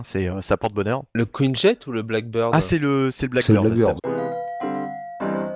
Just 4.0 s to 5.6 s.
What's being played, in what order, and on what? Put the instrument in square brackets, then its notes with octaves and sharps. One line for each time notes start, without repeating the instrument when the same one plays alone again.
[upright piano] C3 E3 G#3 B3 [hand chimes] B4
[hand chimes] F5
F5
F5
[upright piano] D3 G3 C4 [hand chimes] F#5
[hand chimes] F5
[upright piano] G1 G2 E3 G3 C4 [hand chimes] D#5
[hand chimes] C5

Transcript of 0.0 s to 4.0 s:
hein. C'est euh, ça porte bonheur. Le Quinjet ou le Blackbird Ah, c'est le c'est le C'est le Blackbird.